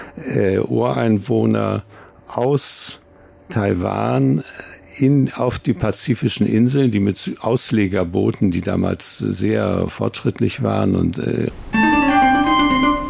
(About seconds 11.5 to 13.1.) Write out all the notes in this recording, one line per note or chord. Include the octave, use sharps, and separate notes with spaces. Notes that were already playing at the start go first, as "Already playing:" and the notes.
A3 A5
D#4
D4
C#4
D4 G5
C4
D4
D#4 C6
D4
C4
D4